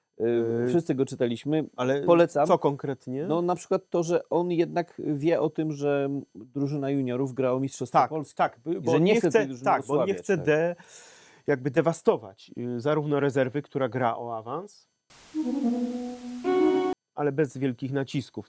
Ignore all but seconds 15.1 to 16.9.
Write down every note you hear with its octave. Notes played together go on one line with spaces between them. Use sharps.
D#4
B3
C#4
A#3
B3
C#4 F#4
D#4
C#4